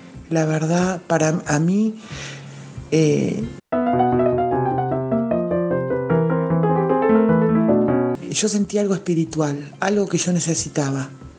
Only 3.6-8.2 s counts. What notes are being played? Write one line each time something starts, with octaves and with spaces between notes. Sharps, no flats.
B3 E5
F5
B2
F#5
B2
E5
D#5
B2
F5
C3 G#5
G5
C3
F#5
C3 E5
A#3 E5
F3 D#5
F3 D5
C3 C5
C3 B4
E3 A#4
C4 A#4
E3
G#4
C4
G4
C4 G#4
A4
A3
A#4
E3 B4
A4
A3
E4
B2 D4
B2 C#4